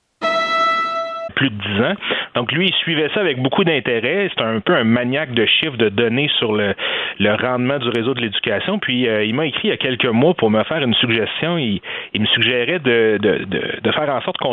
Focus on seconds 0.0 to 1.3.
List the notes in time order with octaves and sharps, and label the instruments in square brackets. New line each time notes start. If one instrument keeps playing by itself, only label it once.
[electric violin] E5